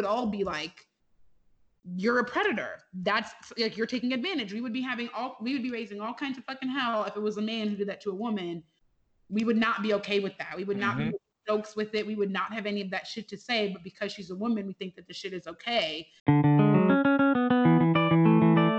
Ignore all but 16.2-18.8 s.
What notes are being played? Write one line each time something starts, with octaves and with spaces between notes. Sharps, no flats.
D3
D3
G#3
F#3
C#4
C#4
C#4
B3
B3
E3
E3
E3 D5
E3
A3
E3
A3 D5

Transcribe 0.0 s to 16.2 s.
all be like, You're a predator. That's like you're taking advantage. We would be having all we would be raising all kinds of fucking hell if it was a man who did that to a woman. We would not be okay with that. We would not be mm-hmm. jokes with it. We would not have any of that shit to say, but because she's a woman, we think that the shit is okay.